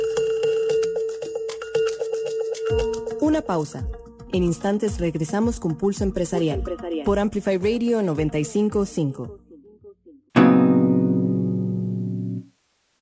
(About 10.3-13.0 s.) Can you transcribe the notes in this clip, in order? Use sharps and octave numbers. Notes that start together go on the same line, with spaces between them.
A#2 C#3 F#3 B3 C4 D#4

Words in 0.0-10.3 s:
Una pausa. En instantes regresamos con Pulso Empresarial, por Amplify Radio 955.